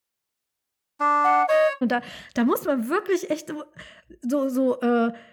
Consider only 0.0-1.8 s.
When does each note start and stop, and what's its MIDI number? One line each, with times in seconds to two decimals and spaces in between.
1.00 1.43 62
1.24 1.46 78
1.49 1.73 73
1.49 1.67 75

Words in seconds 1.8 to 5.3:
Und da, da muss man wirklich echt so, so, äh,